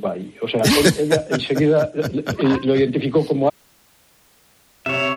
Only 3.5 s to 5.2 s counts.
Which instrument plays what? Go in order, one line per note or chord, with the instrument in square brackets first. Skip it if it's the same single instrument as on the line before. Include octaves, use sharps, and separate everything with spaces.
[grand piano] C3 [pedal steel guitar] C#5 E5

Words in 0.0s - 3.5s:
pai. O sea, ella enseguida lo identificó como